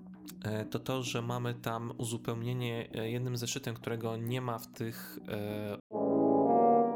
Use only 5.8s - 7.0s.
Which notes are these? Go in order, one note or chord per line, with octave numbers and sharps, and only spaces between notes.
A2 E3 G3 G#3 C#4
D3 F#3 G3 A#3 B3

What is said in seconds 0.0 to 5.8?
e, to to, że mamy tam uzupełnienie jednym zeszytem, którego nie ma w tych e,